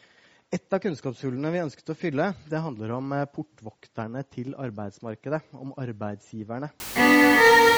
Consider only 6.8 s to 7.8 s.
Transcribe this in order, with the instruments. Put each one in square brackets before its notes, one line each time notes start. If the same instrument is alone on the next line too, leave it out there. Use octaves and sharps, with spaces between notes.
[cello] B3 D4
A#4